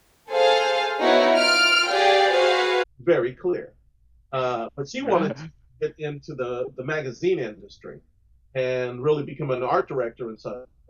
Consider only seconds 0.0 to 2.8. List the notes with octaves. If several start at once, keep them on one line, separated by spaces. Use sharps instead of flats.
G#4 A4 C5 F5
B3 D#4 E4 F#4 C#5
F4 F6 D7
G4 G#4 D5 F5 G5
F#4 G#4 B4 C5 F5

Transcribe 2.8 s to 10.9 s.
very clear. Uh, but she wanted to get into the, the magazine industry and really become an art director and such